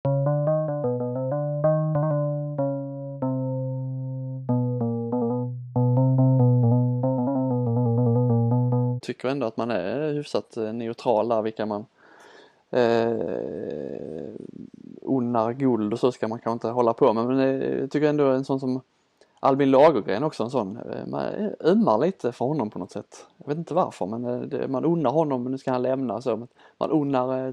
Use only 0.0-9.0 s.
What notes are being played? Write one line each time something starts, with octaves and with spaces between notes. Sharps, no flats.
C#3
D3
D#3
D3
B2
B2
C3
D3
D#3
D3
D#3
D3
C#3
C3
B2
A#2
B2
A#2
B2
B2
C3
C3
B2
A#2
B2
C3
B2
C#3
C3
B2
A#2
B2
A#2
B2
A#2
B2
A#2
B2
B2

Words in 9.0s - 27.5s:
tycker ändå att man är hyfsat neutral där vilka man eh, unnar guld och så ska man kanske inte hålla på med men eh, jag tycker ändå en sån som Albin Lagergren också en sån, eh, man ömmar lite för honom på något sätt. Jag vet inte varför men eh, det, man unnar honom, men nu ska han lämna så. Man unnar,